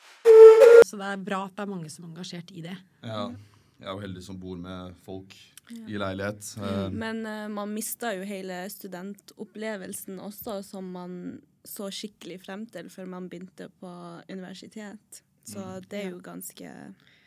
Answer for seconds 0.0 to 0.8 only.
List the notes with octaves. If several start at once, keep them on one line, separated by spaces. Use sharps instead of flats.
A#4
A4
C#5
A#4